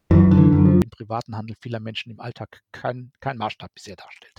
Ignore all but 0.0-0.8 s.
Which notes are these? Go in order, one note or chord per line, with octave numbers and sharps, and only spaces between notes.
F#2 E3
D3
E3
F#2
F3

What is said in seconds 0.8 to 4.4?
im privaten Handel vieler Menschen im Alltag kein, kein Maßstab bisher darstellt.